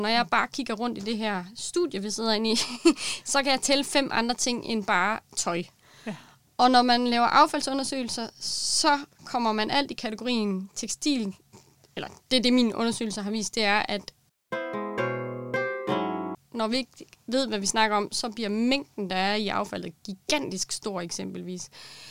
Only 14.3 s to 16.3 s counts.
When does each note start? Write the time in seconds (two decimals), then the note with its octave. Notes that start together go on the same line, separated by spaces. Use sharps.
14.52 B3 E4 C5
14.73 G#3
14.98 B2 G#4 C5 C#5
15.54 G4 C5
15.87 G#2 F#3 C#4 E4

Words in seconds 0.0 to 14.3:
Når jeg bare kigger rundt i det her studie, vi sidder inde i, så kan jeg tælle fem andre ting end bare tøj. Og når man laver affaldsundersøgelser, så kommer man alt i kategorien tekstil, eller det er det, min undersøgelse har vist, det er, at